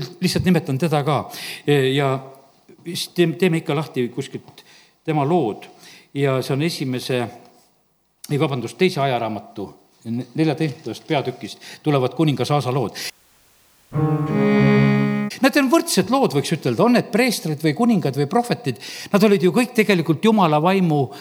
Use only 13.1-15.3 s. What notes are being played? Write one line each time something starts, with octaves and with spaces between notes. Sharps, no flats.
D3 D#3
C#3 G#3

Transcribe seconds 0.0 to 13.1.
lihtsalt nimetan teda ka eh, ja vist teeme ikka lahti kuskilt tema lood ja see on esimese, ei vabandust, teise ajaraamatu neljateistkümnendast peatükist tulevad kuningas Aasa lood.